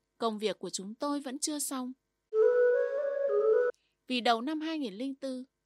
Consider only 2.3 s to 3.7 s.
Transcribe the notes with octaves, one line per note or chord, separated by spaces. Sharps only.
A4
B4
C#5
D5
C#5
G#4
A4
B4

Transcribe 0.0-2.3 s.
công việc của chúng tôi vẫn chưa xong.